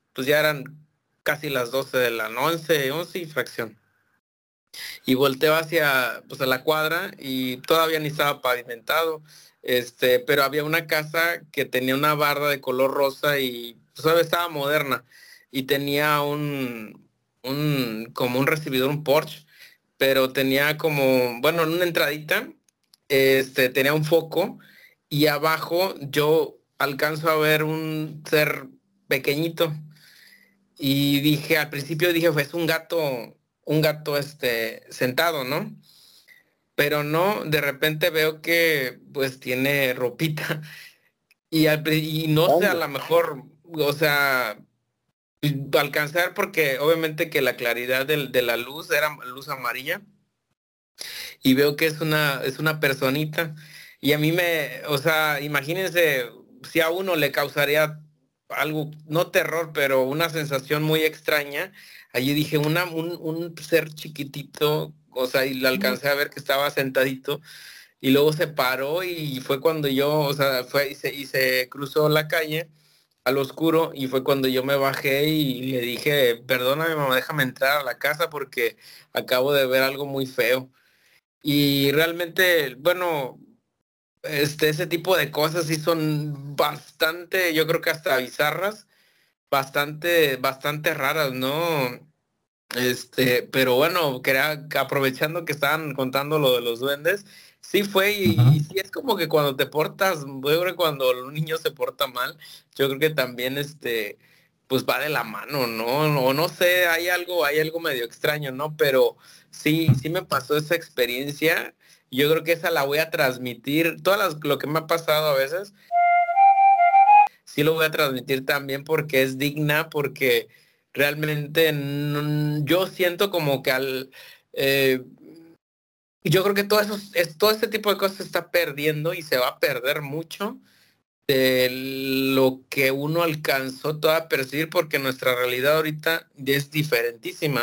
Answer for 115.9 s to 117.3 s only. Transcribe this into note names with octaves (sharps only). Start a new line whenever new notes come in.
F5
F5
G5
G5
F5
G5
G#5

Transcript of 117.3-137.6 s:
sí lo voy a transmitir también porque es digna, porque realmente yo siento como que al eh, yo creo que todo eso, es, todo este tipo de cosas se está perdiendo y se va a perder mucho de lo que uno alcanzó toda percibir porque nuestra realidad ahorita es diferentísima.